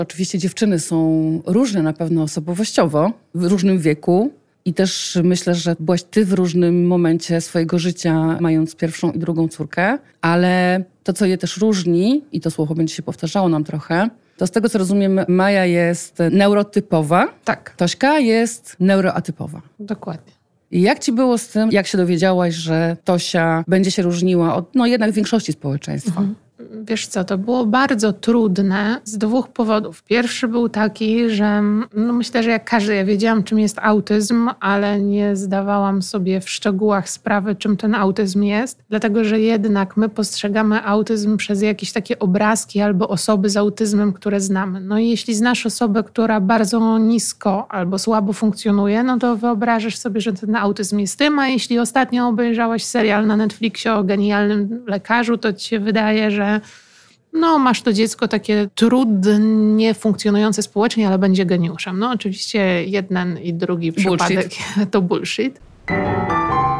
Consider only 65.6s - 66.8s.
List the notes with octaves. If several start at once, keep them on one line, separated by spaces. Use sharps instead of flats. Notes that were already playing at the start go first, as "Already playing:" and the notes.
A#1 G2 F#3 B6
A#1 F#3 G#5
E3 A5 D6 A6
C#2 G5 C6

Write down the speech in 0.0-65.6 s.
oczywiście dziewczyny są różne na pewno osobowościowo, w różnym wieku, i też myślę, że byłaś ty w różnym momencie swojego życia, mając pierwszą i drugą córkę, ale to, co je też różni, i to słowo będzie się powtarzało nam trochę, to z tego, co rozumiem, Maja jest neurotypowa. Tak. Tośka jest neuroatypowa. Dokładnie. I jak ci było z tym, jak się dowiedziałaś, że Tosia będzie się różniła od no jednak większości społeczeństwa? Mhm. Wiesz co, to było bardzo trudne z dwóch powodów. Pierwszy był taki, że no myślę, że jak każdy, ja wiedziałam, czym jest autyzm, ale nie zdawałam sobie w szczegółach sprawy, czym ten autyzm jest, dlatego że jednak my postrzegamy autyzm przez jakieś takie obrazki albo osoby z autyzmem, które znamy. No i jeśli znasz osobę, która bardzo nisko albo słabo funkcjonuje, no to wyobrażasz sobie, że ten autyzm jest tym, a jeśli ostatnio obejrzałaś serial na Netflixie o genialnym lekarzu, to ci się wydaje, że no, masz to dziecko takie trudnie funkcjonujące społecznie, ale będzie geniuszem. No, oczywiście jeden i drugi przypadek to bullshit.